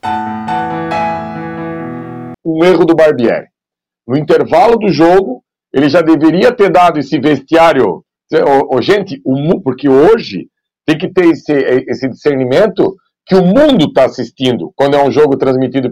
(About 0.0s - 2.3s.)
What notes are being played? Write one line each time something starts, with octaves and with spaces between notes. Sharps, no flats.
A2 F#5 A5
A2
E3 F#5 A5
E3
A2 E5 G#5
A2
E3
E3
B2
B2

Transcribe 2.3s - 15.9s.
um erro do Barbieri. No intervalo do jogo, ele já deveria ter dado esse vestiário. Oh, oh, gente, o, porque hoje tem que ter esse, esse discernimento que o mundo está assistindo quando é um jogo transmitido